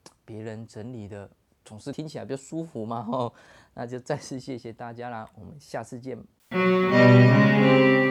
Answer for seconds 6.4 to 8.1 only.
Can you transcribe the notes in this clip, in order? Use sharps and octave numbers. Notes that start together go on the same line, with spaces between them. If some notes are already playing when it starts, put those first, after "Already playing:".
F#3
B2 G3 D#5
C#3 G#3
C4 G4